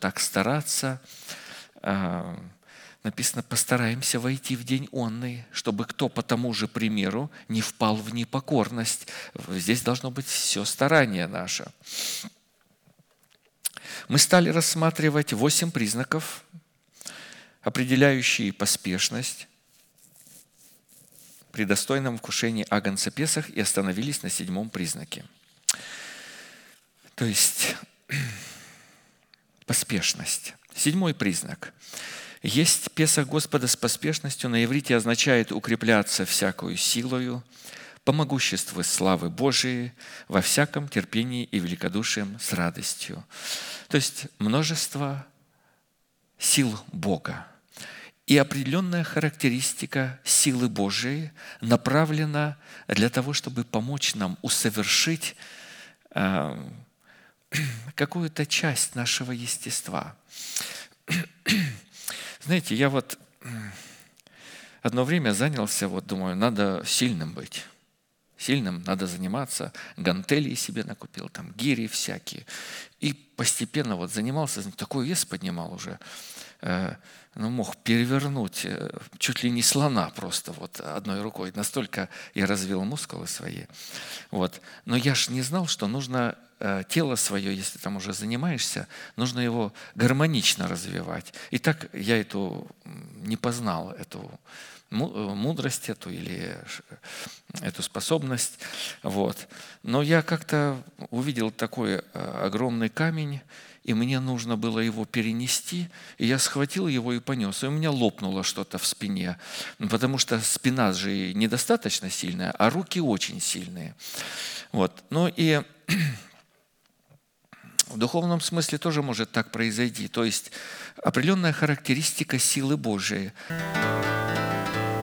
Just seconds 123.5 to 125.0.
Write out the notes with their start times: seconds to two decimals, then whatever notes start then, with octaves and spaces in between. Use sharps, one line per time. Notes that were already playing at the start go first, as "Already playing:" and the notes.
Already playing: E3
123.59 G3
123.74 A3 D4
123.82 A2
124.03 A2 D4 G4
124.28 E3
124.35 C4 E4
124.51 G3
124.66 C4 E4
124.74 A2